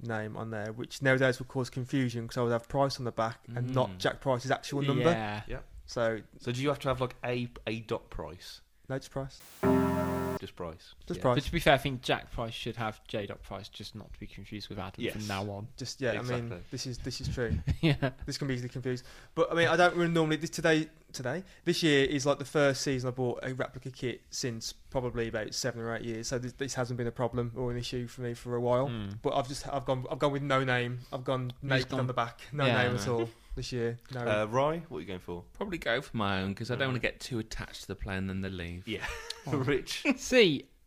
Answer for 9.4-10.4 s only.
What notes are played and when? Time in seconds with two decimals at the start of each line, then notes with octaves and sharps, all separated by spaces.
9.63 F2 C3 G3 D#5